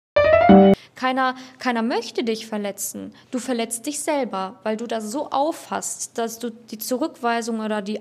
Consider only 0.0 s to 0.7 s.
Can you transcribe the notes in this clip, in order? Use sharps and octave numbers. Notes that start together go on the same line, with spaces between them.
D5
D#5
E5
F5
G3 F#5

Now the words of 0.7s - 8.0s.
Keiner, keiner möchte dich verletzen. Du verletzt dich selber, weil du das so auffasst, dass du die Zurückweisung oder die